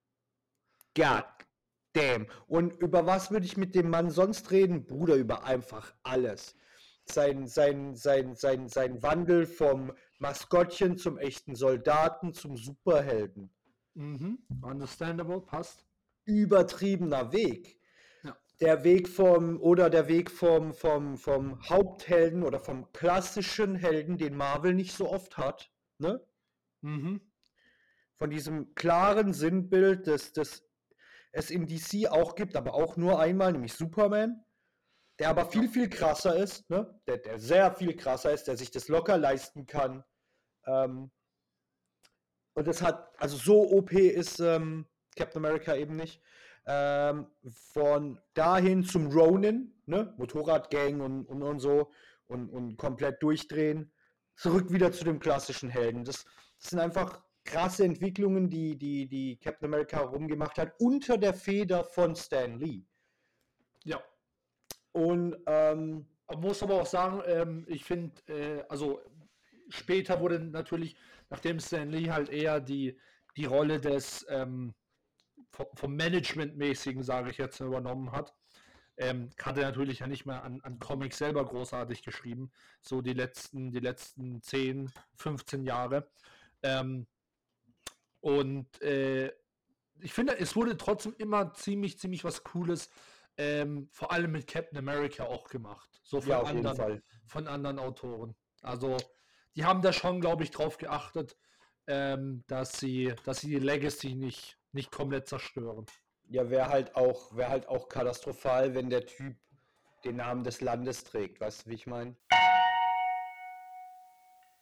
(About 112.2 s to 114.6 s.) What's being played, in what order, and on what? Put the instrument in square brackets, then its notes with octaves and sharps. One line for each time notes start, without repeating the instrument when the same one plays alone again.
[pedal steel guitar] F#5 A#5